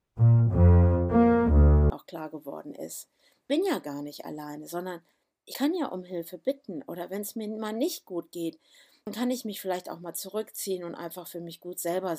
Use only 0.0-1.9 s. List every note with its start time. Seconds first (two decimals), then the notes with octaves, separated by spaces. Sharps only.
0.17 A#2
0.51 F2
1.11 A#3
1.50 D2